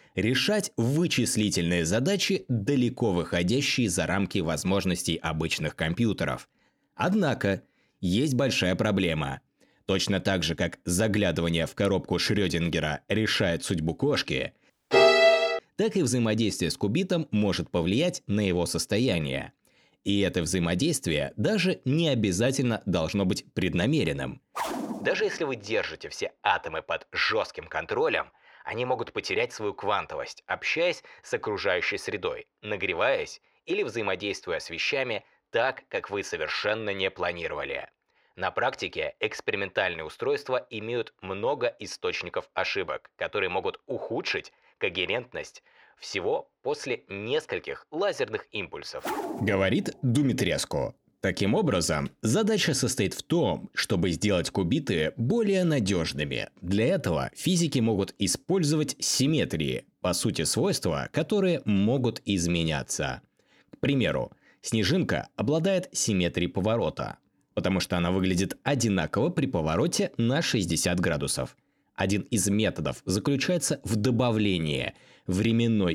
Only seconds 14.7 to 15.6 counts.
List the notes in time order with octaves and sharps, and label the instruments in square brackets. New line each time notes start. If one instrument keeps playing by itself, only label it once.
[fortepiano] G4 G#4 A#4 [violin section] E5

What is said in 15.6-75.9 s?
так и взаимодействие с кубитом может повлиять на его состояние– и это взаимодействие даже не обязательно должно быть преднамеренным. Даже если вы держите все атомы под жестким контролем, они могут потерять свою квантовость, общаясь с окружающей средой, нагреваясь или взаимодействуя с вещами так, как вы совершенно не планировали. На практике экспериментальные устройства имеют много источников ошибок, которые могут ухудшить когерентность всего после нескольких лазерных импульсов. Говорит Думитреску. Таким образом, задача состоит в том, чтобы сделать кубиты более надежными. Для этого физики могут использовать симметрии, по сути свойства, которые могут изменяться. К примеру, снежинка обладает симметрией поворота, потому что она выглядит одинаково при повороте на 60 градусов. Один из методов заключается в добавлении временной